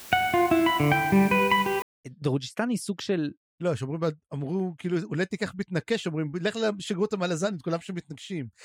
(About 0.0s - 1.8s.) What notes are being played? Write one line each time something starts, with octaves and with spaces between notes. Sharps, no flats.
F#5
F4
E4
B5
D3
G5
G3
B4
B5
G4